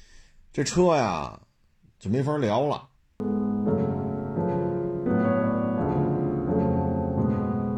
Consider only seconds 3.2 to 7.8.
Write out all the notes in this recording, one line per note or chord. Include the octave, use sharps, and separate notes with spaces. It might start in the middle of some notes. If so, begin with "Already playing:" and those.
Already playing: G#2 G#3 B3 A4
F#2 C#3 F#3 A3 A4
F#2 C#3 F3 B4
A2 F#3 B3 B4
C#5
D5
D2 C#3 F3
F2 C#3 F#3 A3
B2 G#3 B3 G#4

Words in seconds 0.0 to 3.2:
这车呀就没法聊了，